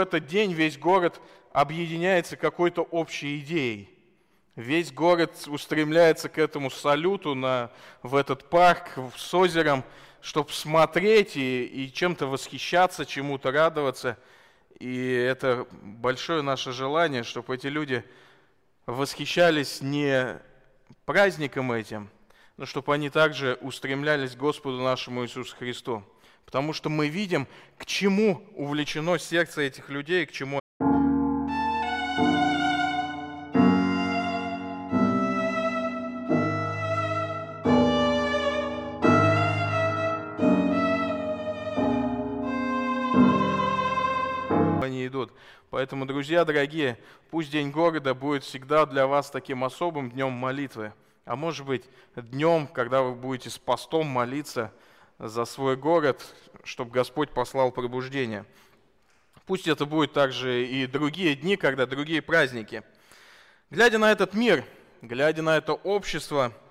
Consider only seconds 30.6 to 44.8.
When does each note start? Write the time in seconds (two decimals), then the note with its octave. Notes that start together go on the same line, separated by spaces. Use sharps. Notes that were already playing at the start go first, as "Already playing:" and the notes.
30.80 D#2 C#3 F3 A#3 C#4
31.49 A5
31.83 F#5
32.17 F2 D3 F3
33.54 F#2 C#3 F#3 A#3 C#4 F5
34.91 C2 B2 G3 C4 E5
36.28 G#1 G#2 D#3 E5
37.65 D#2 D#3 G#3 B3 D5
39.02 A#1 G#2 D#3 E5
39.36 F5
39.71 E5
40.39 F2 C#3 F#3 A#3 D4 D#5
40.74 E5
41.08 D#5
41.76 C#2 B2 G#3 C4
42.44 C5
43.14 F2 C3 D#3 G3
44.50 G2 E3 A3